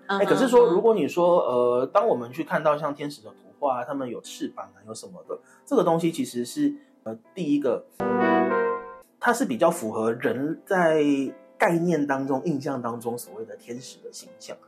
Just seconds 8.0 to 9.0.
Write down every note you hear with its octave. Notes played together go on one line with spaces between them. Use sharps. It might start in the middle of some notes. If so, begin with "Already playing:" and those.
Already playing: A#2 G3 B3
E4 F#4
A#4 C5